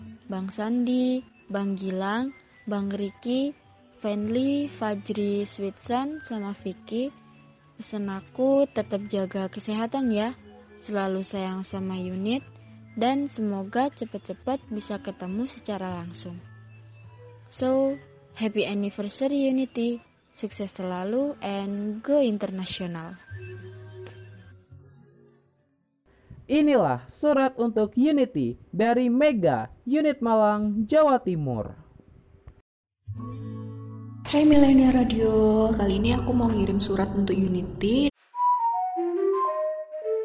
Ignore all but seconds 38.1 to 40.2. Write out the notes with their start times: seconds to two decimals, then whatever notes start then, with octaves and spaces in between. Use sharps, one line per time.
38.35 B5
38.58 A#5
38.73 F#5
38.96 F4
39.16 G4
39.33 C6
39.46 D#5
39.92 D#5
40.04 A4